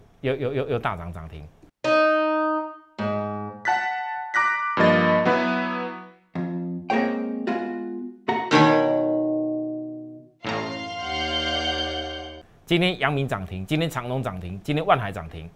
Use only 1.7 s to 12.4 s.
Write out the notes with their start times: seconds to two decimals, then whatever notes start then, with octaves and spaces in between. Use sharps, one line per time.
1.84 D#4
2.98 G#2
3.65 F#5 A5 F#6 A6 B6
4.34 A#5 D6 F#6 A#6 B6
4.77 G2 F3 A#3 D#5 A6
5.25 F#3 B3 E4 B4
6.35 F2
6.90 G#3 A#3 C4 G#4 C#5 G5
7.47 G#3 B3 F4 F#4
8.28 A2 A3 F#4 F#5 A#5
8.51 B2 D#3 C#5 B5
10.44 A1 F#2 A2 F5 A#5 C6 F6 C7
11.01 D#2 D5 F#5 G6